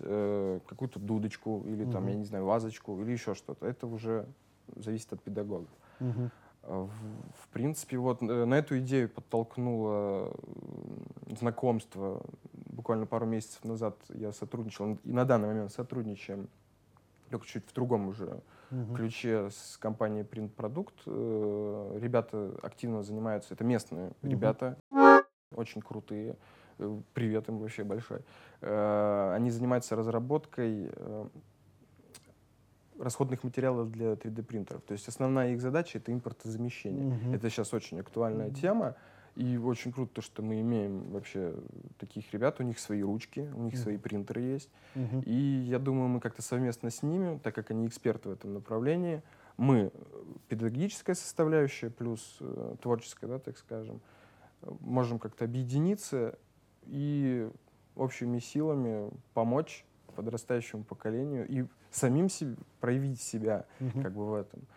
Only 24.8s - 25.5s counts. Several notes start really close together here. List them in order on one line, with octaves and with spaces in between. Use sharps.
C#4 A#4 G4 C#5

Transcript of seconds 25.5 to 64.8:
очень крутые. Э, привет им вообще большой. Э, они занимаются разработкой расходных материалов для 3D принтеров. То есть основная их задача это импортозамещение. Угу. Это сейчас очень актуальная угу. тема. И очень круто, то, что мы имеем вообще таких ребят, у них свои ручки, у них mm-hmm. свои принтеры есть. Mm-hmm. И я думаю, мы как-то совместно с ними, так как они эксперты в этом направлении, мы педагогическая составляющая плюс э, творческая, да, так скажем, можем как-то объединиться и общими силами помочь подрастающему поколению и самим себе проявить себя как бы в этом.